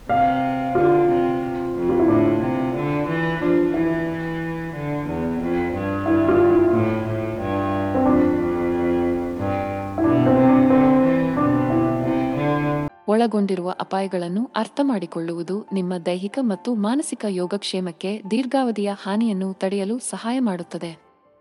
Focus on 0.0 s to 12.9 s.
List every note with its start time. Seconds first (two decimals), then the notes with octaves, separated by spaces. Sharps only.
0.09 C3 F5
0.75 D3 F4
1.08 C3
1.74 F2
1.89 F4
1.99 E4
2.08 A2 D4
2.42 C3
2.75 D3
3.08 E3
3.40 F3 D4
3.74 E3 E4
4.74 D3
5.07 E2
5.40 F2
5.74 G2
6.06 E4
6.28 F4
6.51 E4
6.72 A2
7.06 A2
7.39 G2
7.94 C4
8.05 F2 D4
9.38 G2
9.98 E4
10.04 B2 D4
10.26 C4
10.37 C3
10.49 D4
10.70 D3 C4
11.03 E3
11.37 B2 D4
11.70 E4
12.03 C3 E4
12.36 D3